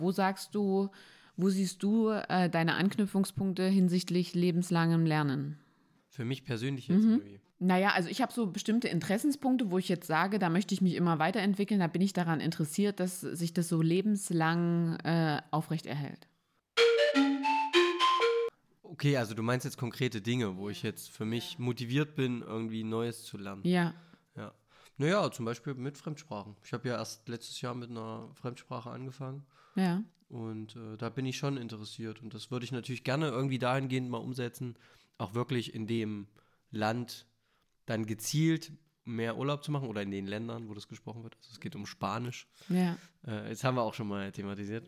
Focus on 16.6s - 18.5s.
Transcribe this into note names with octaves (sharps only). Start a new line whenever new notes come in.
A#4
D5
C#4
A5
F4
C6
A#4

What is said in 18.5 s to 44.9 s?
Okay, also du meinst jetzt konkrete Dinge, wo ich jetzt für mich motiviert bin, irgendwie Neues zu lernen. Ja. Ja. Naja, zum Beispiel mit Fremdsprachen. Ich habe ja erst letztes Jahr mit einer Fremdsprache angefangen. Ja. Und äh, da bin ich schon interessiert. Und das würde ich natürlich gerne irgendwie dahingehend mal umsetzen, auch wirklich in dem Land dann gezielt mehr Urlaub zu machen oder in den Ländern, wo das gesprochen wird. Also es geht um Spanisch. Ja. Äh, jetzt haben wir auch schon mal thematisiert.